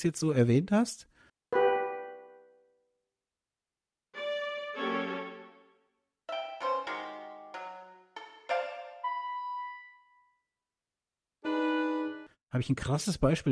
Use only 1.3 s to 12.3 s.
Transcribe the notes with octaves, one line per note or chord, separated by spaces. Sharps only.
G4 B4
D5
F#3 A#3 C#4 G4 A4 C#5
E5 G5
B2 C#4 C5
D#3 G#3 F#4 G4
F#3
A4
C5 D5 F5 A5
B5
D4 D#4 G#4 B4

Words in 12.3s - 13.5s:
habe ich ein krasses Beispiel